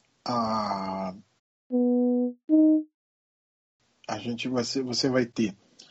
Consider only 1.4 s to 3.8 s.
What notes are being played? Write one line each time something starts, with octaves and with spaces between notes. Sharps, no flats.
B3
D#4